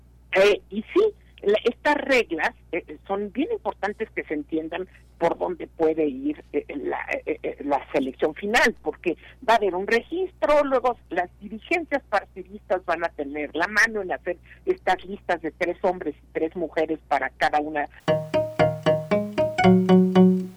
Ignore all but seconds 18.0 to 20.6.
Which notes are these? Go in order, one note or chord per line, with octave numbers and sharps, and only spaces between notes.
D#3
D#4
D#3 F5
D#3
G#3
D#4
F#5
F#3 F5
F#3
F#3